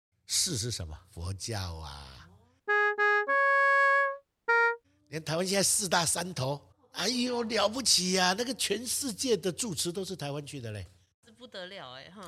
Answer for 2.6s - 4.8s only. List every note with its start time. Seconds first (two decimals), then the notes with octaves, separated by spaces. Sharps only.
2.68 G#4
2.99 G#4
3.29 C#5
4.48 A#4